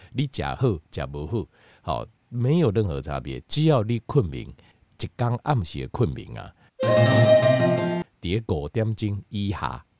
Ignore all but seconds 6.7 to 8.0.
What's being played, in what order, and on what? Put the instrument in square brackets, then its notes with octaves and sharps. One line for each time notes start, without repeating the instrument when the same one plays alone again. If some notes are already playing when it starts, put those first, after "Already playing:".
[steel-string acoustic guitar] A#2 [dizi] C5
[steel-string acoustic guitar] G2 [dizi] D#5
[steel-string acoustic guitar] A#2
C3
G2
A#2
C3
C3
F3
F3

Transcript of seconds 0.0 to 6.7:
你食好食无好，好，没有任何差别，只要你困眠，一天暗时的困眠啊，